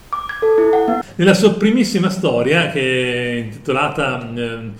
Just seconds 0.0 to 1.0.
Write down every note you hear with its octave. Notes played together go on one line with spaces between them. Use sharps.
D6
G#6
A4
E4
F#5
B3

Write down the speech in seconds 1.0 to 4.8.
Nella sua primissima storia, che è intitolata eh,